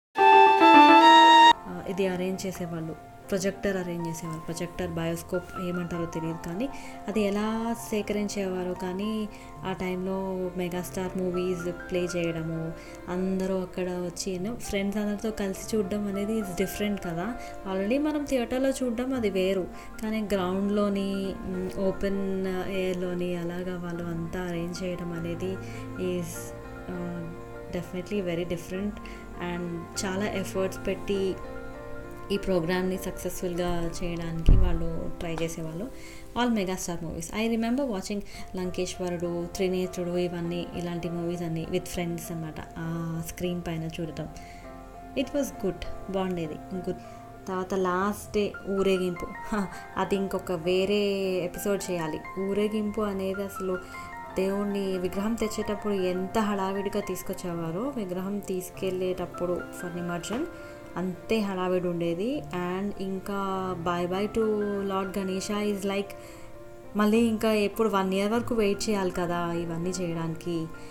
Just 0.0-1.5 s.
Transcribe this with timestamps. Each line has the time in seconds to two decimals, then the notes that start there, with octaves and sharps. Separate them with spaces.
0.18 G4 A5
0.32 G4
0.47 G4
0.61 E4 A5
0.74 D4
0.88 E4
1.03 A#5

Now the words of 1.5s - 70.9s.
ఇది అరేంజ్ చేసేవాళ్ళు. ప్రొజెక్టర్ అరేంజ్ చేసేవారు. ప్రొజెక్టర్ బయోస్కోప్ ఏమంటారో తెలియదు కానీ అది ఎలా సేకరించేవారో కానీ ఆ టైంలో మెగాస్టార్ మూవీస్ ప్లే చేయడము అందరూ అక్కడ వచ్చి ఫ్రెండ్స్ అందరితో కలిసి చూడడం అనేది ఇస్ డిఫరెంట్ కదా. ఆల్రెడీ మనం థియేటర్లో చూడడం అది వేరు. కానీ గ్రౌండ్లోని ఓపెన్ ఎయిర్లోని అలాగా వాళ్ళు అంతా అరేంజ్ చేయడం అనేది is definitely very different and చాలా ఎఫర్ట్స్ పెట్టి ఈ ప్రోగ్రామ్ని సక్సెస్ఫుల్గా చేయడానికి వాళ్ళు ట్రై చేసేవాళ్ళు. All megastar movies. I remember watching Lankeshwarudu Trinetrudu ఇవన్నీ ఇలాంటి మూవీస్ అన్ని విత్ ఫ్రెండ్స్ అనమాట ఆ స్క్రీన్ పైన చూడటం. ఇట్ వాస్ గుడ్ బాగుండేది. గుడ్ తర్వాత లాస్ట్ డే ఊరేగింపు. అది ఇంకొక వేరే ఎపిసోడ్ చేయాలి. ఊరేగింపు అనేది అసలు దేవుణ్ణి విగ్రహం తెచ్చేటప్పుడు ఎంత హడావిడిగా తీసుకొచ్చేవారో విగ్రహం తీసుకెళ్ళేటప్పుడు ఫర్ నిమర్జన్ అంతే హడావిడి ఉండేది. అండ్ ఇంకా bye bye to lord Ganesha is like మళ్ళీ ఇంకా ఎప్పుడు వన్ ఇయర్ వరకు వెయిట్ చేయాలి కదా ఇవన్నీ చేయడానికి.